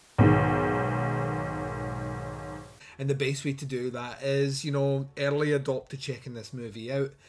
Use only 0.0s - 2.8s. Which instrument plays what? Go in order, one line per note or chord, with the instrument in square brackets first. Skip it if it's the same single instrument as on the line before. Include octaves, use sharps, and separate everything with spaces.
[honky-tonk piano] B1 G#2 D#3